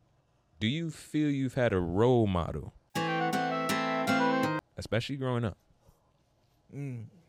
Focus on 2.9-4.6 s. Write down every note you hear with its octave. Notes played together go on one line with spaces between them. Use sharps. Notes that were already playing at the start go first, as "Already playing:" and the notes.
E3 A3 C4 G#5
G5
F#5
E3 A3 C4 F#5
E5
E3 A3 C4
E3 A3 C4 F5
B4
C5
D#3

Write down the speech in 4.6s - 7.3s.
especially growing up? Mm,